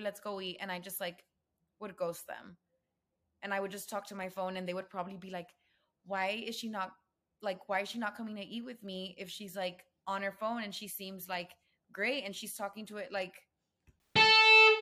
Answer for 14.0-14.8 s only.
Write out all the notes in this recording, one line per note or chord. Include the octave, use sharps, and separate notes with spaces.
A4